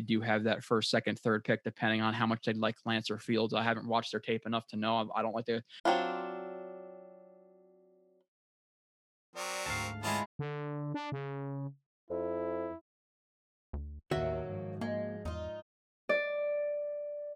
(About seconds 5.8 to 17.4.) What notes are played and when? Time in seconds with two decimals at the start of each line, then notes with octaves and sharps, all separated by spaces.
5.85 F#3 C4 D4 F4
9.35 F#3 C4 A#4 D5
9.66 D2 G#2 F5 A5
10.03 G#3 B3 C#4 E4 F4 A5
10.39 D3
10.94 D4
11.12 C#3
12.10 F2 E4
13.73 D2
14.11 A1 D#2 D#3 F#3 A#3 F#4 E5
14.47 G#2 F3
14.81 G#3 A#3
15.25 E2 D#4 F4
16.09 D5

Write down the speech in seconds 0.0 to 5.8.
do have that first, second, third pick, depending on how much they'd like Lance or Fields. I haven't watched their tape enough to know. I, I don't like to